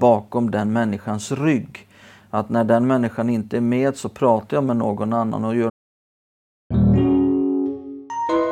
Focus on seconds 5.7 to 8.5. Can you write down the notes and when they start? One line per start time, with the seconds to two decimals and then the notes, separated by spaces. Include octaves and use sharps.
6.71 D#2 A#2 E3 G3
6.94 C#4 F#4 G#4
8.10 A#5
8.29 E4 B4 D#5 C6